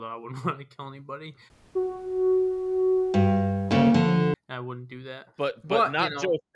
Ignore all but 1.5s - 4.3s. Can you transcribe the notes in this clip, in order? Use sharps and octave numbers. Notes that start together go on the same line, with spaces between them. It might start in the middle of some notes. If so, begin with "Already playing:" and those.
F#4
G2
D2 C#3 A#3
D3 F3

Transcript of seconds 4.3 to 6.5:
I wouldn't do that. But but, But, not you know- Joe